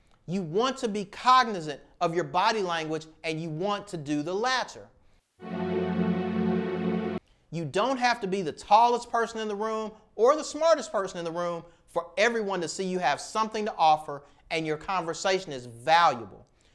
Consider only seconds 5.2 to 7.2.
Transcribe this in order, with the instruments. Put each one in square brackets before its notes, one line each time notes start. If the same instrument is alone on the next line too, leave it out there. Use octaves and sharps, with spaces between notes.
[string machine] F#2 F3 A3 F#4